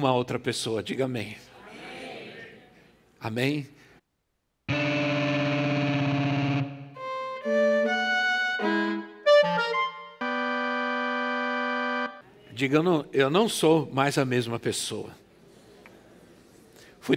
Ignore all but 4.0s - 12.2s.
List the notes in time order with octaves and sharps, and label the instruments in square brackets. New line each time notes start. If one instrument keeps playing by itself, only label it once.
[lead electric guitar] C#3 D4
[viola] C5
A3 D5
F#5
G#3 E4
[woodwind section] D5
F3
A#4
C6
[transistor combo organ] B3 D5 G5